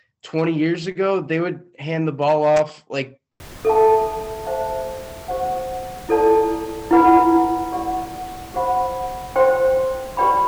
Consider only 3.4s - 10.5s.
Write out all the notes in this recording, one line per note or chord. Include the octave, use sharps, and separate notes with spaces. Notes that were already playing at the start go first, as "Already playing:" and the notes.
A4 E5 A5
C5 E5 A5
G4 C5 F#5
E4 A4 D5 A5
E4 B4 F#5 B5
G4 D5 F#5
G4 C5 F#5 B5
C5 G5 C6
G4 B4 D5 G5 B5